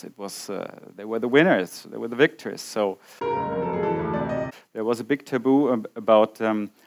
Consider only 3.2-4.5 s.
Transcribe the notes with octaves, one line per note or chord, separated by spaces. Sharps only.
C#3 A#4
F#1
F2 A#4
A4
F#1
G#4
E3 A4
D2
C3 D5
D#5